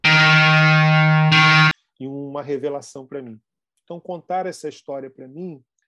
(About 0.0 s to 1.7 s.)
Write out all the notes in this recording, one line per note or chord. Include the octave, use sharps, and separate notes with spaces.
D#3
D#3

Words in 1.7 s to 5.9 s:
e uma revelação para mim. Então, contar essa história para mim